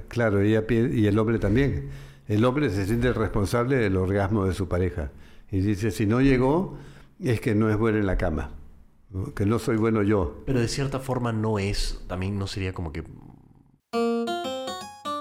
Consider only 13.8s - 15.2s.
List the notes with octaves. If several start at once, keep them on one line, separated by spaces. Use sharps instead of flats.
A#3
F4
C4
F#4
G#5
D4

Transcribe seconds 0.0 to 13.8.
Claro, ella y el hombre también. El hombre se siente responsable del orgasmo de su pareja. Y dice, si no llegó, es que no es bueno en la cama. ¿no? Que no soy bueno yo. pero de cierta forma no es, también no sería como que